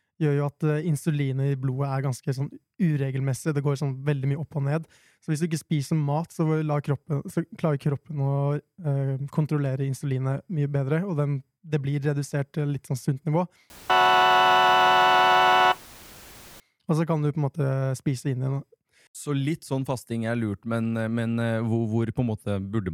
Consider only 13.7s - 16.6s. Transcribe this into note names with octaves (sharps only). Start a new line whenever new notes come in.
F#4 C#5 E5 F#5 A5 B5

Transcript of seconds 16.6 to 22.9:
Og så kan du på en måte spise inn igjen. Så litt sånn fasting er lurt, men, men eh, hvor, hvor på en måte burde